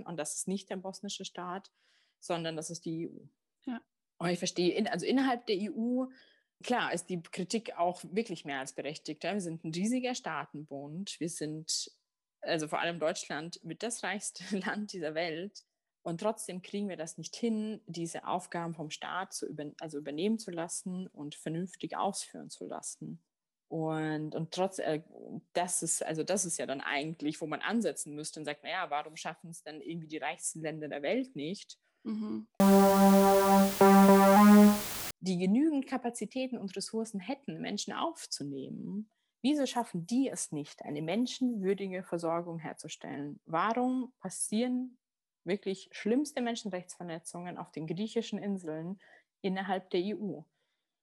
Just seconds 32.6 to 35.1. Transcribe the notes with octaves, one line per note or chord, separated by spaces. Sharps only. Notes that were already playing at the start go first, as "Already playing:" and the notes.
Already playing: G3
G3
G3
G#3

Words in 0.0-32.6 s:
Und das ist nicht der bosnische Staat, sondern das ist die EU. Ja. Und ich verstehe, in, also innerhalb der EU, klar, ist die Kritik auch wirklich mehr als berechtigt. Wir sind ein riesiger Staatenbund. Wir sind, also vor allem Deutschland, mit das reichste Land dieser Welt. Und trotzdem kriegen wir das nicht hin, diese Aufgaben vom Staat zu über, also übernehmen zu lassen und vernünftig ausführen zu lassen. Und, und trotz, äh, das ist, also das ist ja dann eigentlich, wo man ansetzen müsste und sagt, naja, warum schaffen es dann irgendwie die reichsten Länder der Welt nicht, mhm.